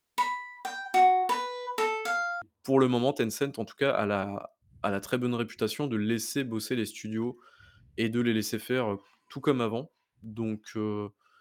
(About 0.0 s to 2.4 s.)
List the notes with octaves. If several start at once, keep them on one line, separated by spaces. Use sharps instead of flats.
B5
G5
F#4
B4
A4
F5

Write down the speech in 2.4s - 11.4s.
pour le moment, Tencent, en tout cas, a la, très bonne réputation de laisser bosser les studios et de les laisser faire tout comme avant. Donc